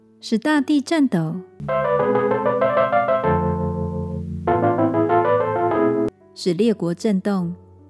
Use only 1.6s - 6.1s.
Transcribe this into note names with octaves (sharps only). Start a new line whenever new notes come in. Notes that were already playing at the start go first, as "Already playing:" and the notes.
Already playing: D2 D3 G#3
C5 E5
B4 D5
B2 G#3 C4 G#4 B4
G#4 B4
A4 C5
B4 D5
C5 E5
D5
C5 E5
D5 F5
C5 E5
F2 D3 F3 A3 A4 C5
A2 E3 B3 F4 A4
D4 F4
C4 E4
E4 G#4
F4 A4
B4 D5
A4 C5
F4 A4
B2 A3 C4 E4 G#4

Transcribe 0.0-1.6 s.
使大地颤抖，